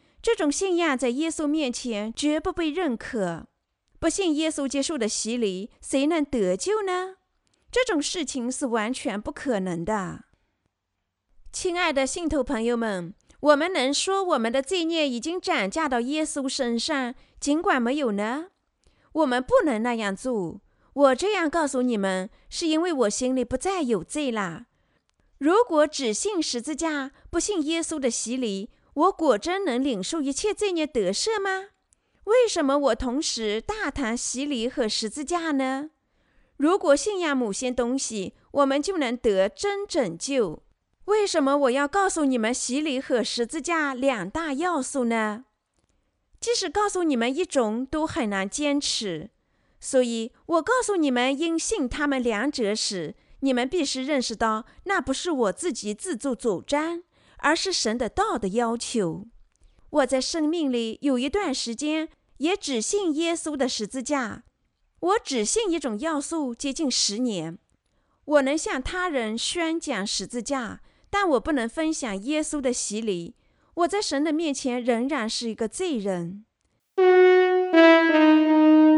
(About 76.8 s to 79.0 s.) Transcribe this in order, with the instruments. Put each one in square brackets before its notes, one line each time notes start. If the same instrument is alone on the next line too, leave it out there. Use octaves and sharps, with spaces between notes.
[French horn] F#4
E4
D#4
D#4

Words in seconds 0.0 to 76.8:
这种信仰在耶稣面前绝不被认可。不信耶稣接受的洗礼，谁能得救呢？这种事情是完全不可能的。亲爱的信徒朋友们。我们能说我们的罪孽已经转嫁到耶稣身上，尽管没有呢？我们不能那样做。我这样告诉你们，是因为我心里不再有罪了。如果只信十字架，不信耶稣的洗礼，我果真能领受一切罪孽得赦吗？为什么我同时大谈洗礼和十字架呢？如果信仰某些东西，我们就能得真拯救。为什么我要告诉你们洗礼和十字架两大要素呢？即使告诉你们一种，都很难坚持。所以我告诉你们应信他们两者时，你们必须认识到，那不是我自己自作主张，而是神的道的要求。我在生命里有一段时间也只信耶稣的十字架，我只信一种要素接近十年。我能向他人宣讲十字架。但我不能分享耶稣的洗礼，我在神的面前仍然是一个罪人。